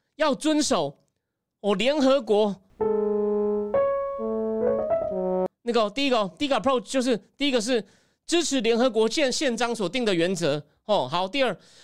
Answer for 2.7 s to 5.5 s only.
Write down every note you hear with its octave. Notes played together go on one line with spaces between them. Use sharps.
G#3 A4
C#5
A3
B4
C#5
D#5
E5
D#5
F#3